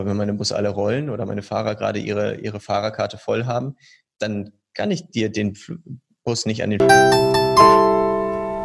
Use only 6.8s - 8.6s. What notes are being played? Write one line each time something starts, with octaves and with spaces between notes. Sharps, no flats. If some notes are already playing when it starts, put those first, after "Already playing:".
Already playing: C3 G3 E4
G5
A5
A5
G3 E4 A4 C6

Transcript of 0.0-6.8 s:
wenn meine Busse alle rollen oder meine Fahrer gerade ihre, ihre Fahrerkarte voll haben, dann kann ich dir den Bus nicht an den